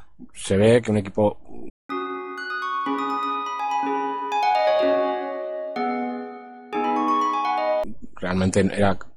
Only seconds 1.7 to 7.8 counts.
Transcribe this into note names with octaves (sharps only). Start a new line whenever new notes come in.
C#4 F#4 D#6
F#6
D#6
C#6
C#4 G#4 B5
D#6
D#6
D#6
B5
G#5
B5
C#4 G#4
G#5
F#5
D#5
C#5
C#4 F#4 D#5
B3 G#4 F#5
B3 D#4 G#4 G#5
B5
C#6
C#6
B5
G#5
F#5
D#5